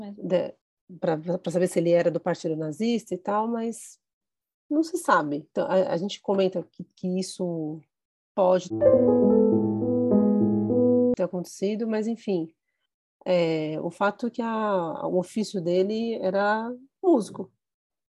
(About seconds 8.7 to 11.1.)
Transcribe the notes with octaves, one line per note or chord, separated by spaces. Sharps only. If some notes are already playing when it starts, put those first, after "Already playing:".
Already playing: A2
D5
C5
B3
G#4
G#3
A4
A2
B3
G#3
A2
B3